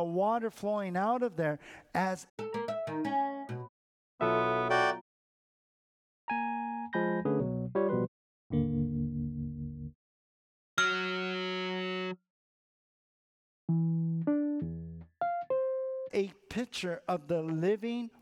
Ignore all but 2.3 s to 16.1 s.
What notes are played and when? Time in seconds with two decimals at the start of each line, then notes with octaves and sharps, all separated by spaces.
2.39 A4
2.54 A#3
2.68 E5
2.87 D#3
3.05 C#4
3.49 B2
4.21 B1 B3 F4 A4 E5 E7
4.70 F#4 D5 G5 A#5
6.28 A#3 G#5 A#5
6.93 F3 G#3 G#5 B5 G6 A#6
7.25 D3 A3 C#4 G#4 B4
7.40 C2 B2 F#3
7.75 G3 F4 C#5
7.89 A1 B2 F3 G3 B4 C6
8.50 G#1 D#2 D3 A#3
10.78 F#3 F6
13.69 E3
14.27 D4
14.62 E2
15.21 F5
15.50 C5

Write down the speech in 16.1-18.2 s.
a picture of the living